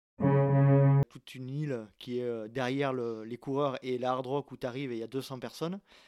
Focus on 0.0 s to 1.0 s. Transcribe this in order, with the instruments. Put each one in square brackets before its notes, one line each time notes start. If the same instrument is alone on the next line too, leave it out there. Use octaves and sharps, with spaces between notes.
[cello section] C#3
C#3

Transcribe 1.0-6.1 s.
toute une île qui est euh, derrière le- les coureurs et la Hard Rock où tu arrives et il y a 200 personnes,